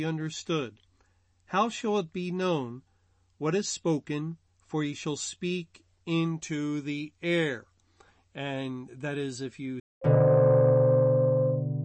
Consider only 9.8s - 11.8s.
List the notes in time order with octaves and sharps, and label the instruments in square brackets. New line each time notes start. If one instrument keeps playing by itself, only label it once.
[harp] B2 D3 [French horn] C5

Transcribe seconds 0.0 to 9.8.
understood, how shall it be known what is spoken, for ye shall speak into the air? And that is if you